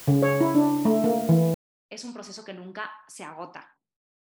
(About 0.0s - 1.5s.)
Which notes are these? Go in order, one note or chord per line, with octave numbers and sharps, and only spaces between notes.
C#3
C#5
E4
D4
A3
A#3
E3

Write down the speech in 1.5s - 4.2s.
es un proceso que nunca se agota.